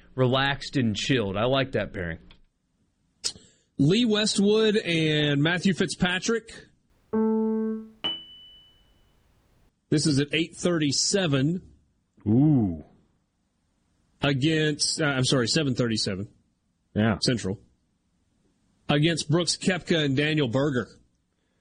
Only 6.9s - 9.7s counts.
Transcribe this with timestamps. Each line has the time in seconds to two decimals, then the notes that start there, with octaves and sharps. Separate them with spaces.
7.13 A3
8.04 F#7